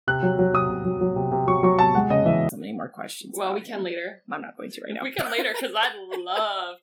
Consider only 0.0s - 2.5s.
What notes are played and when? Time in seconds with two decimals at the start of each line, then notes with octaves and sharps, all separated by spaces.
0.07 C3 F#6
0.23 F#3
0.39 F#3
0.53 C3 D#6
0.69 C3
0.85 F#3
1.01 F#3
1.16 C3
1.32 C3
1.47 F#3 C#6
1.63 F#3 C#6
1.79 C3 A5
1.94 G#3 F#5
2.10 C#3 D#5
2.25 E3 E5